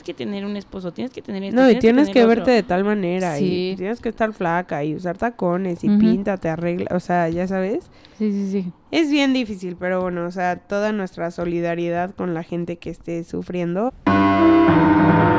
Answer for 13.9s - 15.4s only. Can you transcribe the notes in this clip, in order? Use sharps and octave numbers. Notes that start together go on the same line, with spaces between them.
G2
E4
E2 D#4
G2
G2
E2 G#2
A#2